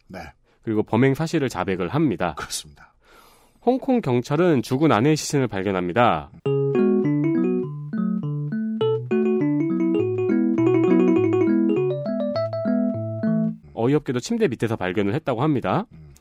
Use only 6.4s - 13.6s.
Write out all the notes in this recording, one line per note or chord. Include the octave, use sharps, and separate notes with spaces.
C#3 G#4
G#3 B3 F#4
D3 D4
E4
F#3 B3
F#4
D3
F#3 A3
D3
A3
B2 A4
A3 F#4
F#4
D3 D4
E4
F#3 B3
E4
G#4
A2 F#4
F#4
G#3 B3 E4
B2 E4
F#4
E4
F#4
F#3 B3 E4
F#4
E4
A2 F#4
E4
F#4
E4
G#3 B3
G#4
C#3 F#4
D5
G#3 B3 E5
D5
A2 E5
E5
G#3 B3
A2
E3 A3